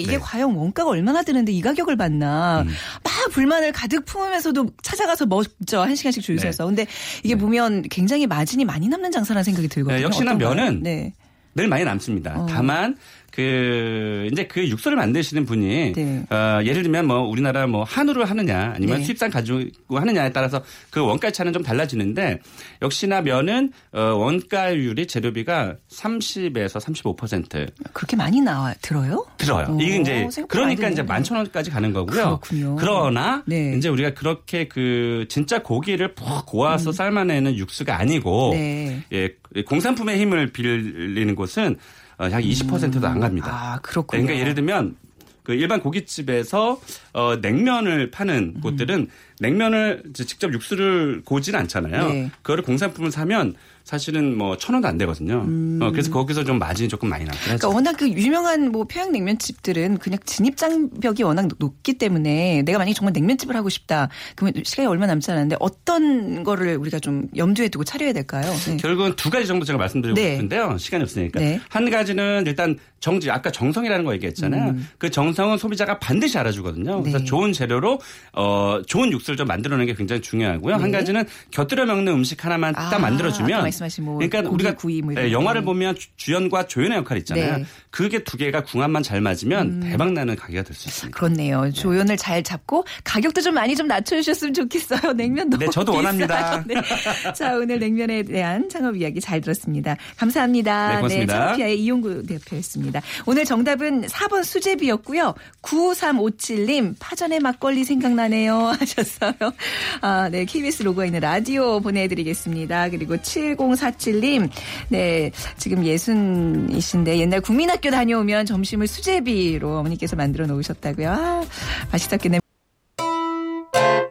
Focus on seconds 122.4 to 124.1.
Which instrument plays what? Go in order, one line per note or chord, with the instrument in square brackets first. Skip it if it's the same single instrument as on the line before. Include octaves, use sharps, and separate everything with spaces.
[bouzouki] E4
[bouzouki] C#3 A3 F4 [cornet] C5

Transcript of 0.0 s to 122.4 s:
이게 네. 과연 원가가 얼마나 드는데 이 가격을 받나. 음. 막 불만을 가득 품으면서 도 찾아가서 먹죠 한 시간씩 줄 네. 서서. 근데 이게 보면 굉장히 마진이 많이 남는 장사라는 생각이 들거든요. 네, 역시나? 면은 네. 늘 많이 남습니다. 어. 다만 그 이제 그 육수를 만드시는 분이 네. 어, 예를 들면 뭐 우리나라 뭐 한우를 하느냐 아니면 네. 수입산 가지고 하느냐에 따라서 그 원가 차는 좀 달라지는데 역시나 면은 어, 원가율이 재료비가 30에서 35% 그렇게 많이 나와 들어요? 들어요. 오, 이게 이제 그러니까 이제 드네요. 만천 원까지 가는 거고요. 그렇군요. 그러나 네. 이제 우리가 그렇게 그 진짜 고기를 푹 고아서 삶아내는 육수가 아니고 음. 네. 예, 공산품의 힘을 빌리는 곳은 어, 약 20%도 안 갑니다. 아 그렇군요. 그러니까 예를 들면 그 일반 고깃집에서 어 냉면을 파는 음. 곳들은 냉면을 직접 육수를 고지는 않잖아요. 네. 그거를 공산품을 사면 사실은 뭐천 원도 안 되거든요. 어, 그래서 거기서 좀 마진이 조금 많이 나긴 하죠. 음. 그러니까 워낙 그 유명한 뭐 평양냉면집들은 그냥 진입 장벽이 워낙 높- 높기 때문에 내가 만약에 정말 냉면집을 하고 싶다. 그러면 시간이 얼마 남지 않았는데 어떤 거를 우리가 좀 염두에 두고 차려야 될까요? 네. 결국은 두 가지 정도 제가 말씀드리고 네. 싶은데요. 시간이 없으니까. 네. 한 가지는 일단 정지, 아까 정성이라는 거 얘기했잖아요. 그 정성은 소비자가 반드시 알아주거든요. 그래서 음. 네. 좋은 재료로, 어, 좋은 육수를 좀 만들어내는 게 굉장히 중요하고요. 한 네. 가지는 곁들여 먹는 음식 하나만 아, 딱 만들어주면 아까 말씀하신 뭐 그러니까 우리가 구이 뭐 예, 영화를 거. 보면 주- 주연과 조연의 역할 있잖아요. 네. 그게 두 개가 궁합만 잘 맞으면 음. 대박 나는 가게가 될수 있습니다. 그렇네요. 조연을 잘 잡고 가격도 좀 많이 좀 낮춰주셨으면 좋겠어요. 냉면 너무 네, 저도 비싸요. 원합니다. 네. 자, 오늘 냉면에 대한 창업 이야기 잘 들었습니다. 감사합니다. 네, 고맙습니다. 창업피아의 이용구 대표였습니다. 오늘 정답은 4번 수제비였고요. 9357님 파전의 막걸리 생각나네요 하셨어요. 아, 네. KBS 로고에 있는 라디오 보내드리겠습니다. 그리고 7047님 네. 지금 예순이신데 옛날 국민학교 다녀오면 점심을 수제비로 어머니께서 만들어 놓으셨다고요. 아, 맛있었겠네.